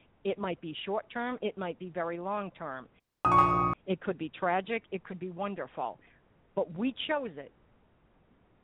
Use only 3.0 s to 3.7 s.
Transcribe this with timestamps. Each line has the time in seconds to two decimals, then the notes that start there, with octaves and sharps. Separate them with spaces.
3.25 A#1 D#6
3.32 C#6
3.38 D#6